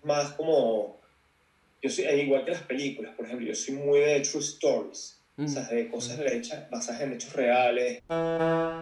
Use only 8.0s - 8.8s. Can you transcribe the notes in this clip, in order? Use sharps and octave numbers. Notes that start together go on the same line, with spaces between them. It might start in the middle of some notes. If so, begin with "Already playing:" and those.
E3
E3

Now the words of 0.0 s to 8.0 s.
más como... Yo soy, eh, igual que las películas, por ejemplo, yo soy muy de true stories, o sea, Ujú. de cosas hechas, basadas en hechos reales,